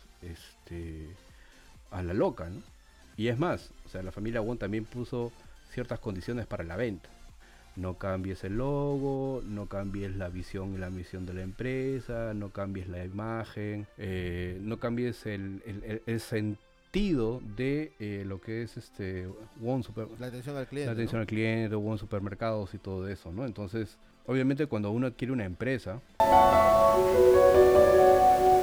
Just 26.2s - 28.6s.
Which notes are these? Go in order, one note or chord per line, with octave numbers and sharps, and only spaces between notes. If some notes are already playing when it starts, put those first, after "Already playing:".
Already playing: C#5 E5 A5
F#5 C#6
E5 C#6
C#5
F#4
F#4 B4
C#5 F#5
F#4 D5
C#5 D5
F#5
F#5
F#4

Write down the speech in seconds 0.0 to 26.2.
este, a la loca, ¿no? Y es más, o sea, la familia Won también puso ciertas condiciones para la venta. No cambies el logo, no cambies la visión y la misión de la empresa, no cambies la imagen, eh, no cambies el, sentido de eh, lo que es este Won Super, la atención al cliente, la atención al cliente, Won supermercados y todo eso, ¿no? Entonces obviamente cuando uno adquiere una empresa,